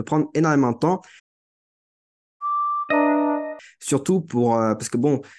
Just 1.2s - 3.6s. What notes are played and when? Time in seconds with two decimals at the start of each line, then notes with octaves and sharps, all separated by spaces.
2.42 D6
2.90 D4 B4 D#5 E5 A#5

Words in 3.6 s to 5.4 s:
surtout pour euh, parce que bon,